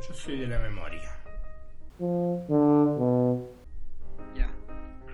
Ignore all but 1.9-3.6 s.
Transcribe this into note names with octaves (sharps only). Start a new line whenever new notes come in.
F3
D3
B2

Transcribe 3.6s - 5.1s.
Ya.